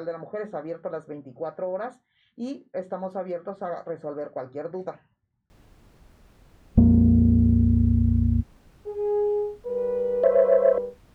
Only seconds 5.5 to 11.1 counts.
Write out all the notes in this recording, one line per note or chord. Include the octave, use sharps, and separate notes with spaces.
A#1 F2 G#3 A#3
G#4
G3 A#4 B4
C5 C#5 E5